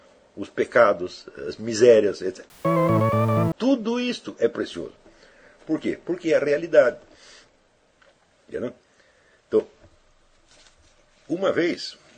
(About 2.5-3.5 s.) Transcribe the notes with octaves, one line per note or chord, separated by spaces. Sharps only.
E3 C#5
C5
A2 C#5
C#5
A2 D5
D5
E3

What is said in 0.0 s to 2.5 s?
os pecados, as misérias, etc.